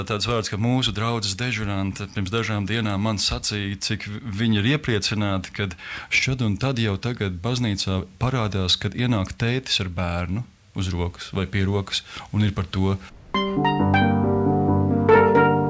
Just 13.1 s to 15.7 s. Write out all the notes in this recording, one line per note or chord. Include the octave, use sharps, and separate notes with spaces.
G3 C6
D3
A#5
G2
G5
A#3
G3
D3
G2
A#3
A4
G3 A#4
D3 A#4